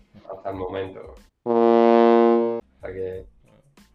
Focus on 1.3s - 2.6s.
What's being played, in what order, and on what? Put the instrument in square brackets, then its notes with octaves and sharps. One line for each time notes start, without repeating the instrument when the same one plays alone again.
[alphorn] A#2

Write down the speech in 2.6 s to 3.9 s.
Hasta que,